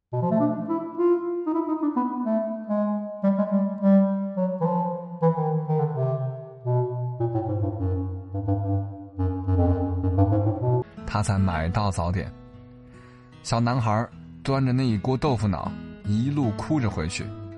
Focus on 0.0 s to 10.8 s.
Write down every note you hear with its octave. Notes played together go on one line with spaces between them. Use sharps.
B2
F3
A3
D4
E4
F4
D#4
E4
D#4
D4
B3
A3
G#3
G3
G#3
G3
G3
F#3
E3
F3
E3
D#3
D#3
D3
C3
B2
A#2
A2
G#2
G2
F#2
G2
G2
G2
F#2
F#2
F2
F#2
F#2
G2
G#2
A2
B2